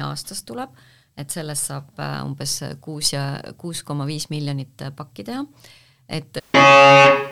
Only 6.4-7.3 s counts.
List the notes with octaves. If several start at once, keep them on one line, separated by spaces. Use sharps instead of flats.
G#4 C#5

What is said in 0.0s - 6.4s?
aastas tuleb, et sellest saab äh, umbes kuus ja kuus koma viis miljonit pakki teha, et